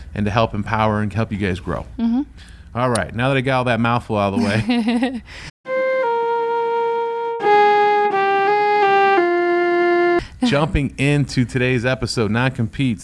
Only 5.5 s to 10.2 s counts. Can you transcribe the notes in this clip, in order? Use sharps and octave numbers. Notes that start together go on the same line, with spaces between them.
C5
A#4
G#4
G4
G#4
G4
F4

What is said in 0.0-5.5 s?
and to help empower and help you guys grow. Mhm. All right, now that I got all that mouthful out of the way,